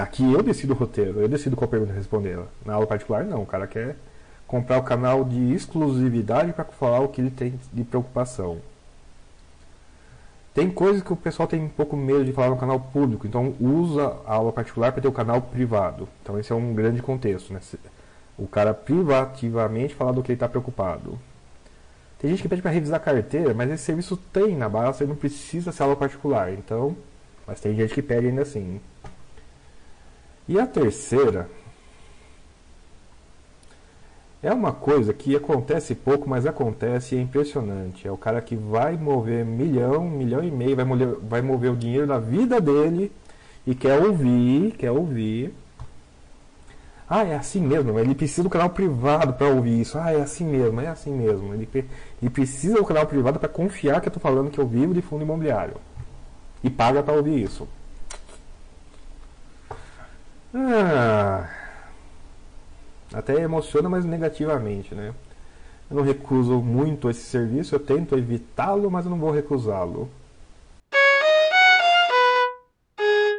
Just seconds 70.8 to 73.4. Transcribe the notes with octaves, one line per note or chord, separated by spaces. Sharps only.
C#5
D#5
F#5
F5
B4
G#4